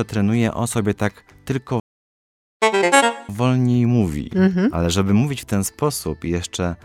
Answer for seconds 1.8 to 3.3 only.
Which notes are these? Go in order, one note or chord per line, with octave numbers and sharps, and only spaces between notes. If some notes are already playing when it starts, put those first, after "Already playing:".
A3
G3
F3
C#4
A#3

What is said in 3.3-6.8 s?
wolniej mówi. Mhm. Ale żeby mówić w ten sposób i jeszcze